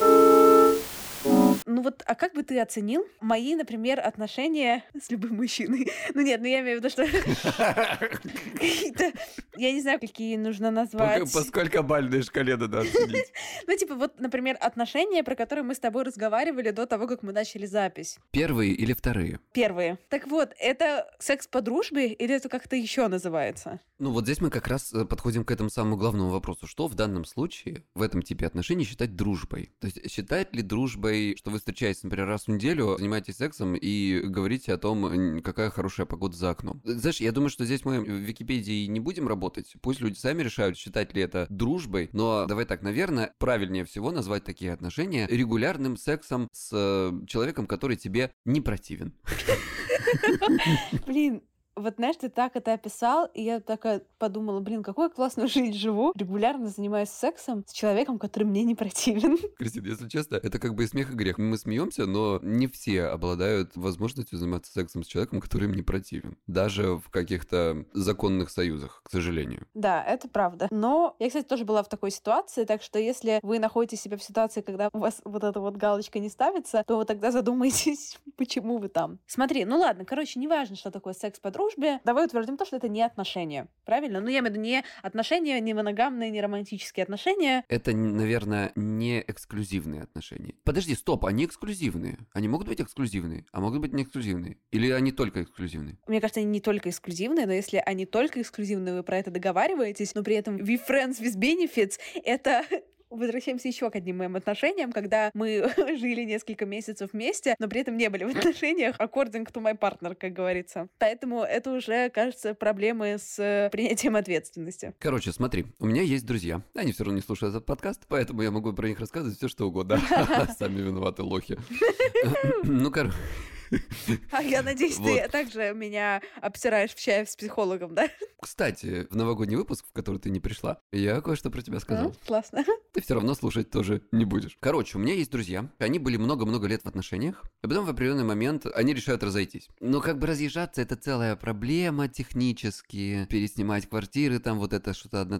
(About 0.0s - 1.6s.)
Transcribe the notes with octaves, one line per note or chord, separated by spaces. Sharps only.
G#3 C#4 F4 A4
C#3 G3 B3 C4 D#4